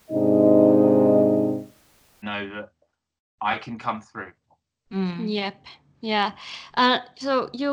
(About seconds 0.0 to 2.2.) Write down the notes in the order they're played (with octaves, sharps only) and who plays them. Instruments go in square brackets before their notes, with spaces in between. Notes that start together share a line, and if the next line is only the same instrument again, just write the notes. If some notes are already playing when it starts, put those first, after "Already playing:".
[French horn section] G#2 C3 D4 D#4 D#5